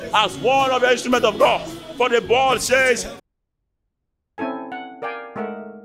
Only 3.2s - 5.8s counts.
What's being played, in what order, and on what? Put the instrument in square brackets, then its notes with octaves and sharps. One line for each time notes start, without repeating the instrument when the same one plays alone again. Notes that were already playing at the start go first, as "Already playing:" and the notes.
[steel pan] C4 C#4 E4 A4 G#5
F#5
A#4 D5 F5 G5 G#5
G#3 A3 A#4 E5 F#5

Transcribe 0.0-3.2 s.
as one of your instrument of God. For the ball says,